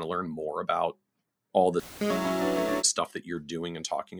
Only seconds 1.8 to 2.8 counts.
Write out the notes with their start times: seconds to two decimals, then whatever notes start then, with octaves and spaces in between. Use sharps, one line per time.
2.01 G#3
2.10 F#3 C#4 E4
2.25 C#4 E4
2.40 B3 D4
2.57 A3 C#4
2.68 D4